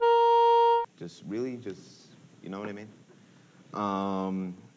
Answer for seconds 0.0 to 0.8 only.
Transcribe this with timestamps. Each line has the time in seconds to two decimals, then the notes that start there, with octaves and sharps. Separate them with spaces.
0.02 A#4